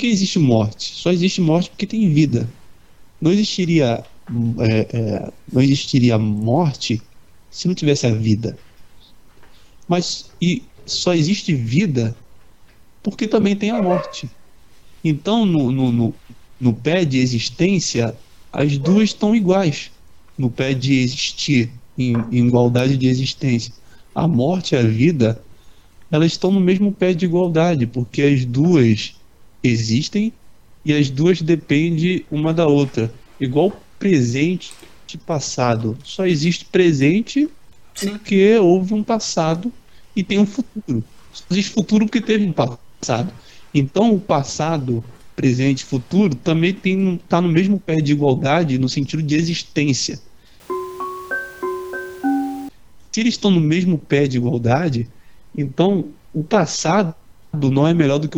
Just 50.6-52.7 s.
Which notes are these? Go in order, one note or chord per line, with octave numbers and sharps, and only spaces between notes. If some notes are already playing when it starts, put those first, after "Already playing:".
F#4
C#6
C#5
F#4
C#5
C#4